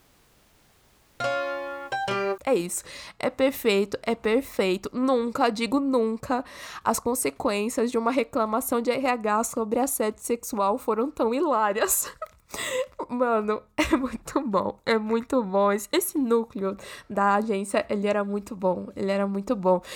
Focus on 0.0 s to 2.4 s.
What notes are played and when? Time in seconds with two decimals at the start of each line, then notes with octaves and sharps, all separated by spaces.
1.20 C#4 F4
1.92 G5
2.08 G3 G4